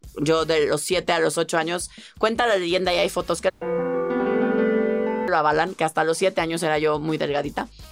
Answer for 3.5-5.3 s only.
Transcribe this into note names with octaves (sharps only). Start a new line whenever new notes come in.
F3 B4
C4
G4
B3 C4
G3
A3 B4
A3 C4
A3 D5
G4
B4
A5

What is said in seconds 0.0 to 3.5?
yo de los 7 a los 8 años, cuenta la leyenda y hay fotos que